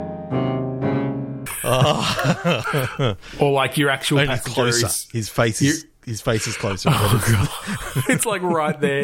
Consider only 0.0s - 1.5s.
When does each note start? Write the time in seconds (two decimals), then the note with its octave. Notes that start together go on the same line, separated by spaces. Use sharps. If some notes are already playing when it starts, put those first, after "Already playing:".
Already playing: F2 D#3 G#3 D#4
0.31 D#2 C3 D#3 F#3 C#4
0.82 C2 A#2 C#3 G#3 C4